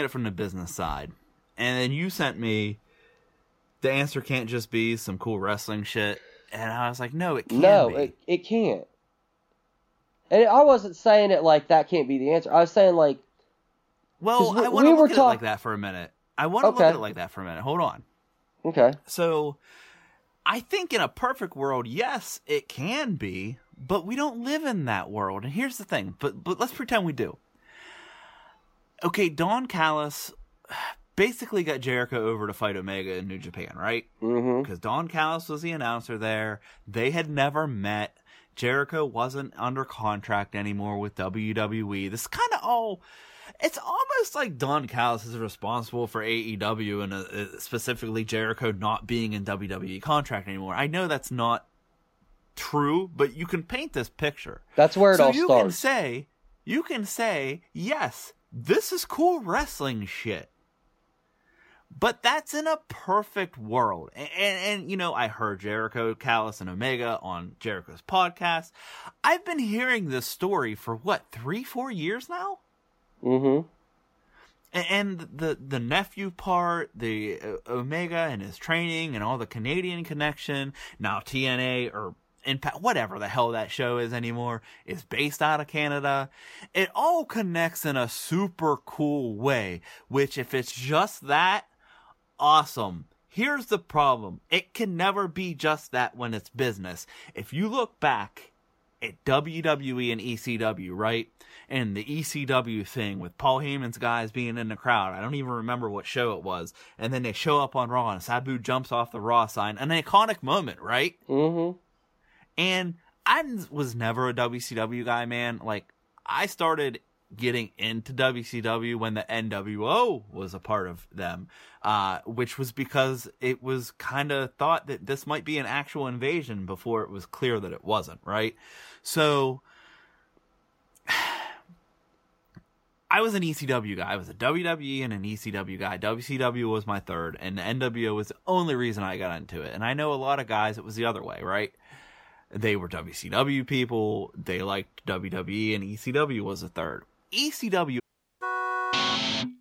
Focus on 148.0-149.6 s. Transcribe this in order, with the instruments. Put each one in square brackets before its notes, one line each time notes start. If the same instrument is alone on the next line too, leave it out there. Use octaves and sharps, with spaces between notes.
[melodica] F#4 B4
[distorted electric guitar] A2 C3